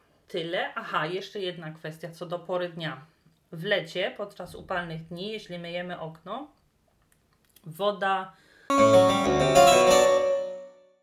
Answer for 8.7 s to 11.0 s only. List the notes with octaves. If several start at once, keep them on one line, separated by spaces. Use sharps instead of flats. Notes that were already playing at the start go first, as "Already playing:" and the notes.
Already playing: C#4 C#5
A2
F#3
G3
D2
C3
F#3 F4 F5
B2 E4 E5
F#3 D4 D5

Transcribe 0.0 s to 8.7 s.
tyle. Aha, jeszcze jedna kwestia co do pory dnia. W lecie, podczas upalnych dni, jeśli myjemy okno, woda